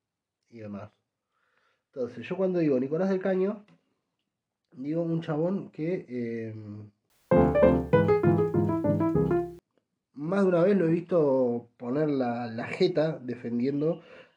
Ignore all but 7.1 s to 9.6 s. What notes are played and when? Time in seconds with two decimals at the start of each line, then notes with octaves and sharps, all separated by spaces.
7.31 D2 C3 F3 C5
7.55 D5
7.62 D2 C3 F3 C5
7.93 G#2 E3 B4
8.08 G#4
8.23 G#2 E3 F4
8.38 G#4
8.54 G#2 E3 F4
8.69 E4
8.84 G#2 E3 D4
9.00 E4
9.15 C2 C3 E3 G#4
9.31 F4